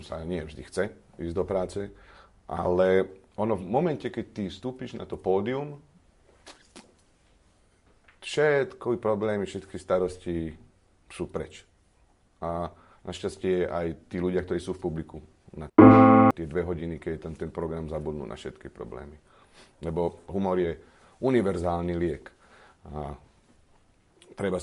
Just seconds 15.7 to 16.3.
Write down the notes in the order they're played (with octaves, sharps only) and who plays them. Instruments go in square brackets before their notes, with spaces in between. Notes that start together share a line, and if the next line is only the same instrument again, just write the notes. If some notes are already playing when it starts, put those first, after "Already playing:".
[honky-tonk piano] A2 [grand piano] C4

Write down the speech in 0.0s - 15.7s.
sa nie vždy chce ísť do práce, ale ono v momente, keď ty vstúpiš na to pódium, všetky problémy, všetky starosti sú preč. A našťastie aj tí ľudia, ktorí sú v publiku na